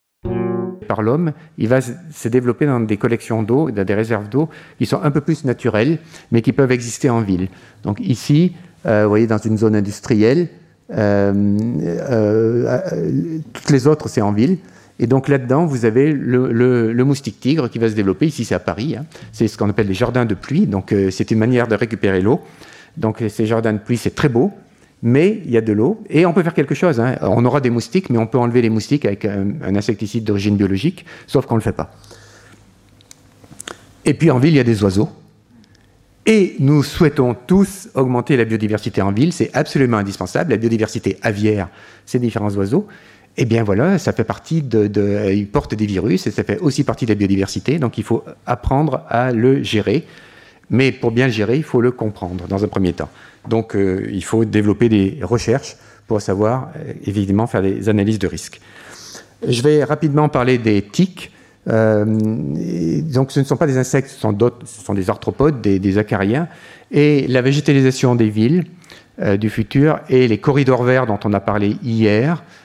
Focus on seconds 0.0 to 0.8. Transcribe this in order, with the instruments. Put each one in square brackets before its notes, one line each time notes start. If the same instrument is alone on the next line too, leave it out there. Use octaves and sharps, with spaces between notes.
[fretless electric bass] A#2 [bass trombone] F#3